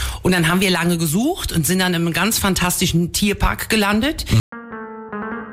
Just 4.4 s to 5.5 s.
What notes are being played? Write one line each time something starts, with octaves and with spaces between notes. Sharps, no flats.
A#3
A3
G#3
A3
A#3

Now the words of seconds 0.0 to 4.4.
Und dann haben wir lange gesucht und sind dann im ganz fantastischen Tierpark gelandet,